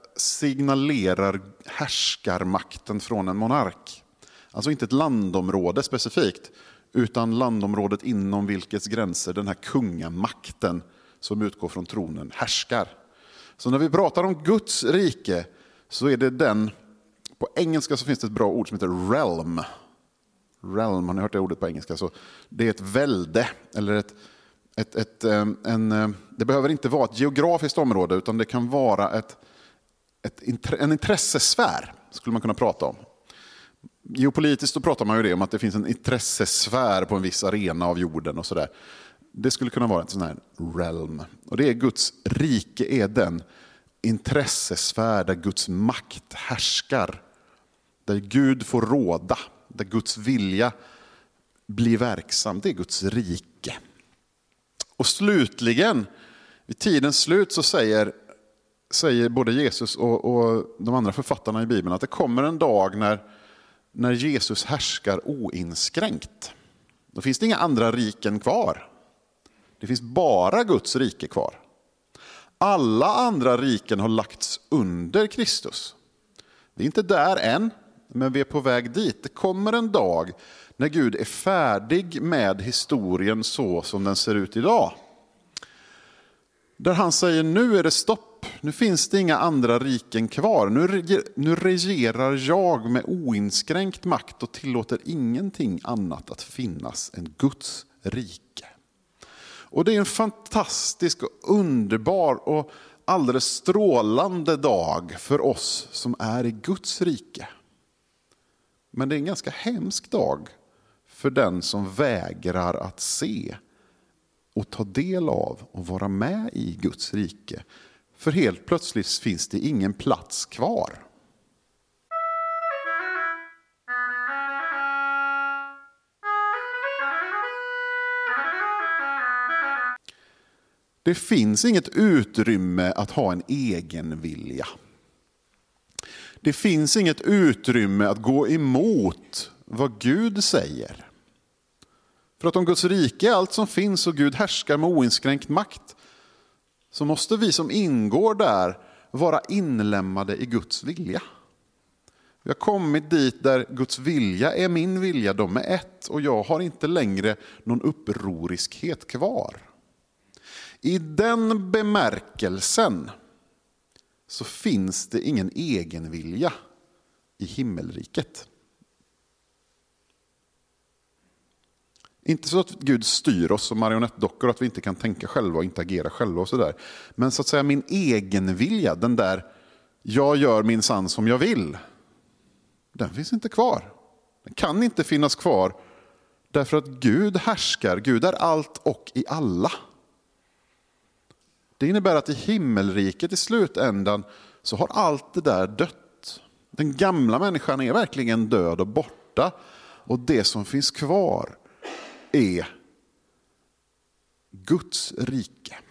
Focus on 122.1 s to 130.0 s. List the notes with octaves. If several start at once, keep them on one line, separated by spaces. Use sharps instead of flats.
E5
E5
C#5
E4
F#4
E4
B3
B3
C#4
C#4
E4
C#4
G#4
B4
B4
C#5
C#4
E4
F#4
G#4
B4
B3
C#4
E4
F#4
G#4
E4
C#4
B3
E4
C#4
B3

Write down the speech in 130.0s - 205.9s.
Det finns inget utrymme att ha en egen vilja. Det finns inget utrymme att gå emot vad Gud säger. För att om Guds rike är allt som finns och Gud härskar med oinskränkt makt, så måste vi som ingår där vara inlämnade i Guds vilja. Vi har kommit dit där Guds vilja är min vilja, de är ett och jag har inte längre någon upproriskhet kvar. I den bemärkelsen så finns det ingen egen vilja i himmelriket. Inte så att Gud styr oss som marionettdockor, att vi inte kan tänka själva och inte agera själva. och så där. Men så att säga min egenvilja, den där jag gör min sann som jag vill, den finns inte kvar. Den kan inte finnas kvar därför att Gud härskar, Gud är allt och i alla. Det innebär att i himmelriket i slutändan så har allt det där dött. Den gamla människan är verkligen död och borta. Och det som finns kvar är Guds rike.